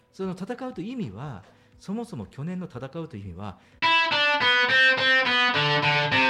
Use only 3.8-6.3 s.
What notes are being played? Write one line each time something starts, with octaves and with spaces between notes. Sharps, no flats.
E4
D4
B3
C4
C4
B3
D3
D3
C3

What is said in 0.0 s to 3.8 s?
その戦うという意味はそもそも去年の戦うという意味は